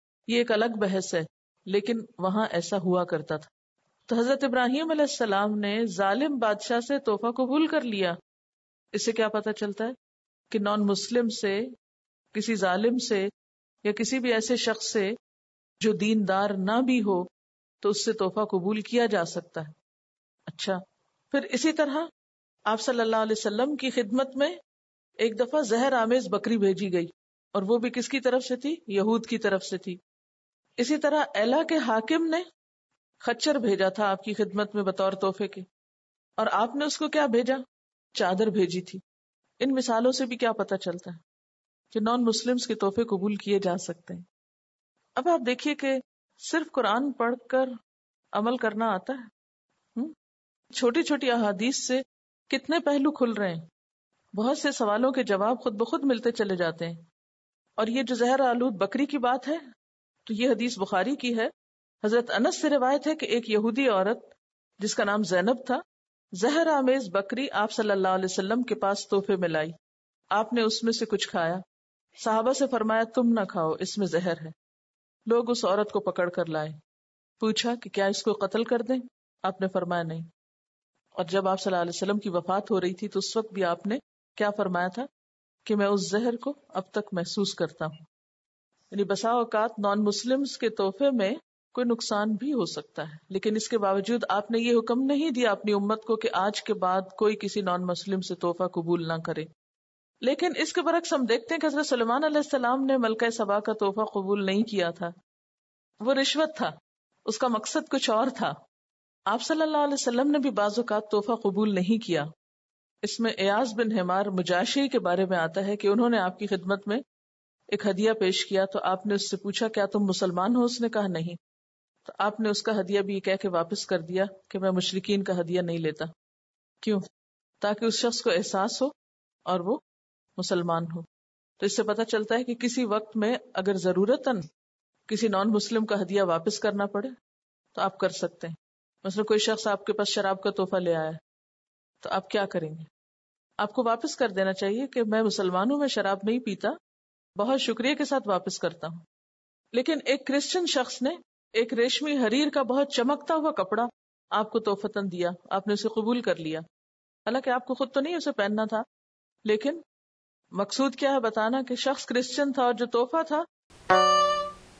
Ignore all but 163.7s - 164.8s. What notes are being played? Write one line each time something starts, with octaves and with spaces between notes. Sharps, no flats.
F#3 D5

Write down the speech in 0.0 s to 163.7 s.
یہ ایک الگ بحث ہے، لیکن وہاں ایسا ہوا کرتا تھا۔ تو حضرت ابراہیم علیہ السلام نے ظالم بادشاہ سے توحفہ قبول کر لیا۔ اس سے کیا پتا چلتا ہے کہ نان مسلم سے، کسی ظالم سے یا کسی بھی ایسے شخص سے جو دیندار نہ بھی ہو تو اس سے توحفہ قبول کیا جا سکتا ہے۔ اچھا پھر اسی طرح آپ صلی اللہ علیہ وسلم کی خدمت میں ایک دفعہ زہر آمیز بکری بھیجی گئی اور وہ بھی کس کی طرف سے تھی؟ یہود کی طرف سے تھی۔ اسی طرح ایلا کے حاکم نے خچر بھیجا تھا آپ کی خدمت میں بطور تحفے کے۔ اور آپ نے اس کو کیا بھیجا؟ چادر بھیجی تھی۔ ان مثالوں سے بھی کیا پتا چلتا ہے کہ نان مسلم کے تحفے قبول کیے جا سکتے ہیں۔ اب آپ دیکھیے کہ صرف قرآن پڑھ کر عمل کرنا آتا ہے۔ چھوٹی چھوٹی احادیث سے کتنے پہلو کھل رہے ہیں۔ بہت سے سوالوں کے جواب خود بخود ملتے چلے جاتے ہیں۔ اور یہ جو زہر آلود بکری کی بات ہے، تو یہ حدیث بخاری کی ہے۔ حضرت انس سے روایت ہے کہ ایک یہودی عورت، جس کا نام زینب تھا، زہر آمیز بکری آپ صلی اللہ علیہ وسلم کے پاس تحفے میں لائی۔ آپ نے اس میں سے کچھ کھایا۔ صحابہ سے فرمایا، تم نہ کھاؤ، اس میں زہر ہے۔ لوگ اس عورت کو پکڑ کر لائے۔ پوچھا کہ کیا اس کو قتل کر دیں؟ آپ نے فرمایا نہیں۔ اور جب آپ صلی اللہ علیہ وسلم کی وفات ہو رہی تھی تو اس وقت بھی آپ نے کیا فرمایا تھا؟ کہ میں اس زہر کو اب تک محسوس کرتا ہوں۔ یعنی بسا اوقات نان مسلم کے تحفے میں کوئی نقصان بھی ہو سکتا ہے۔ لیکن اس کے باوجود آپ نے یہ حکم نہیں دیا اپنی امت کو کہ آج کے بعد کوئی کسی نان مسلم سے تحفہ قبول نہ کرے۔ لیکن اس کے برعکس ہم دیکھتے ہیں کہ حضرت سلمان علیہ السلام نے ملکہ سبا کا تحفہ قبول نہیں کیا تھا۔ وہ رشوت تھا۔ اس کا مقصد کچھ اور تھا۔ آپ صلی اللہ علیہ وسلم نے بھی بعض اوقات تحفہ قبول نہیں کیا۔ اس میں ایاز بن ہمار مجاشی کے بارے میں آتا ہے کہ انہوں نے آپ کی خدمت میں ایک ہدیہ پیش کیا تو آپ نے اس سے پوچھا، کیا تم مسلمان ہو؟ اس نے کہا، نہیں۔ تو آپ نے اس کا ہدیہ بھی کہہ کے واپس کر دیا کہ میں مشرقین کا ہدیہ نہیں لیتا۔ کیوں؟ تاکہ اس شخص کو احساس ہو اور وہ مسلمان ہو تو اس سے پتا چلتا ہے کہ کسی وقت میں اگر ضرورت کسی نان مسلم کا ہدیہ واپس کرنا پڑے، تو آپ کر سکتے ہیں۔ مثلا کوئی شخص آپ کے پاس شراب کا تحفہ لے آیا، تو آپ کیا کریں گے؟ آپ کو واپس کر دینا چاہیے کہ میں مسلمان ہوں، میں شراب نہیں پیتا، بہت شکریہ کے ساتھ واپس کرتا ہوں۔ لیکن ایک کرسچن شخص نے ایک ریشمی حریر کا بہت چمکتا ہوا کپڑا آپ کو توفتن دیا، آپ نے اسے قبول کر لیا۔ حالانکہ آپ کو خود تو نہیں اسے پہننا تھا، لیکن مقصود کیا ہے بتانا کہ شخص کرسچن تھا اور جو توحفہ تھا،